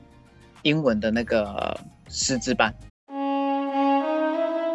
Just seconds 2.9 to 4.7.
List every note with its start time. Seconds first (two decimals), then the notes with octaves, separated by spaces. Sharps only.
3.12 C#4
3.73 C#4
4.04 D#4
4.34 E4